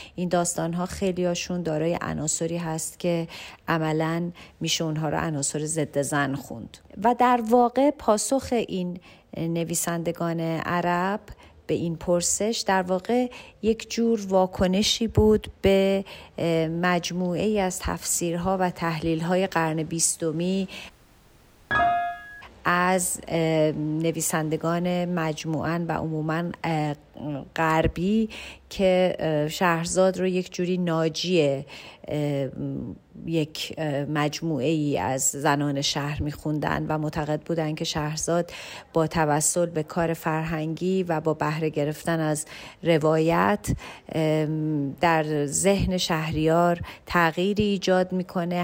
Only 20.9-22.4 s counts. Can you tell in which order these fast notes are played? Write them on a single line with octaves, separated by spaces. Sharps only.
G#6 D#6 F5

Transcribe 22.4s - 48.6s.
از نویسندگان مجموعا و عموما غربی که شهرزاد رو یک جوری ناجی یک مجموعه ای از زنان شهر میخوندن و معتقد بودن که شهرزاد با توسل به کار فرهنگی و با بهره گرفتن از روایت در ذهن شهریار تغییری ایجاد می‌کنه.